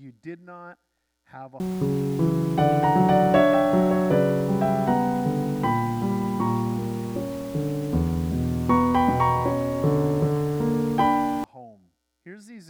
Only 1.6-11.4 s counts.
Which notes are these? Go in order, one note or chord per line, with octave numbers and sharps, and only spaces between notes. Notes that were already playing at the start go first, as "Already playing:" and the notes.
Already playing: F#3
C#3
E3
D3 D5 F#5
F#5 A#5
F#3
D5 F#5
D4 C#5 E5
E5 G5
F#3
C#5
C#3 B4 D5
G3
E5 G5
B3 F#5 A#5
D3
A#2 G5 B5
G3
A#2 A#5 C#6
A#3
C#4
D3
E2
B2
B3 A#5 C#6
G5 B5
B2
A#5 C#6
C#4
D3
D3
A#3
D4 G5 B5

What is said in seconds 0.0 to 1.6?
You Did Not Have a